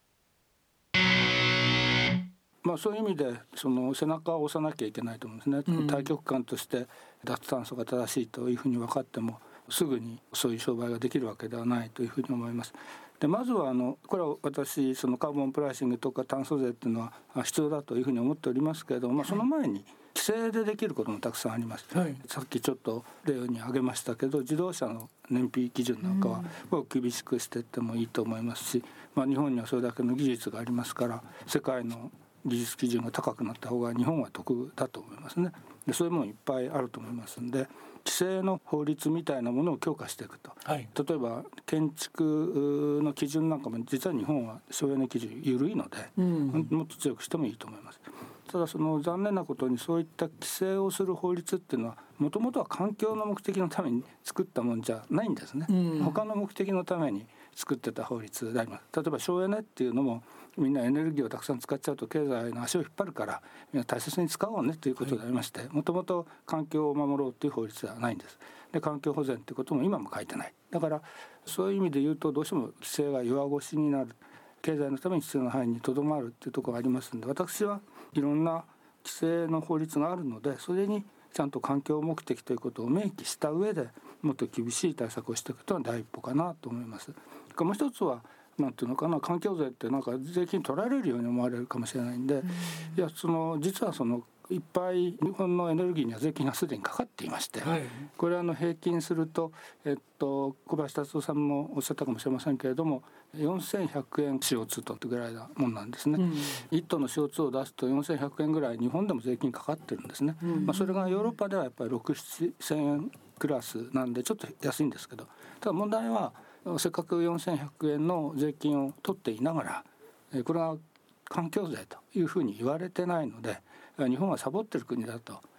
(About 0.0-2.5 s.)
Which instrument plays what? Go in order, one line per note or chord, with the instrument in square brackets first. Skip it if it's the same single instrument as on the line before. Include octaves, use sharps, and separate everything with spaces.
[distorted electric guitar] B1 F#3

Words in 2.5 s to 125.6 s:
まあそういう意味でその背中を押さなきゃいけないと思うんですね、うん、対極観として脱炭素が正しいというふうに分かってもすぐにそういう商売ができるわけではないというふうに思います。でまずはあのこれは私そのカーボンプライシングとか炭素税っていうのは必要だというふうに思っておりますけれども、まあ、その前に規制でできることもたくさんあります、はい、さっきちょっと例に挙げましたけど自動車の燃費基準なんかは厳しくしていってもいいと思いますし、まあ、日本にはそれだけの技術がありますから世界の技術基準が高くなった方が日本は得だと思いますね。でそういうものいっぱいあると思いますんで規制の法律みたいなものを強化していくと、はい、例えば建築の基準なんかも実は日本は省エネ基準緩いので、うん、もっと強くしてもいいと思います。ただその残念なことにそういった規制をする法律っていうのはもともとは環境の目的のために作ったもんじゃないんですね、うん、他の目的のために作ってた法律であります。例えば省エネっていうのもみんなエネルギーをたくさん使っちゃうと経済の足を引っ張るからみんな大切に使おうねということでありましてもともと環境を守ろうという法律ではないんです。で環境保全ってことも今も書いてない。だからそういう意味で言うとどうしても規制が弱腰になる。経済のために必要な範囲にとどまるっていうところがありますんで私はいろんな規制の法律があるのでそれにちゃんと環境目的ということを明記した上でもっと厳しい対策をしていくというのは第一歩かなと思います。もう一つはなんていうのかな環境税ってなんか税金取られるように思われるかもしれないんで、いやその実はそのいっぱい日本のエネルギーには税金がすでにかかっていまして、はい、これはあの平均すると、えっと、小林達夫さんもおっしゃったかもしれませんけれども 4100円 CO2 トンってぐらいなもんなんですね、うん、1トンの CO2 を出すと4100円ぐらい日本でも税金かかってるんですね、うん、まあ、それがヨーロッパではやっぱり67000円クラスなんでちょっと安いんですけど ただ問題は せっかく4100円の税金を取っていなが らこれは環境税というふうに言われてないので日本はサボってる国だと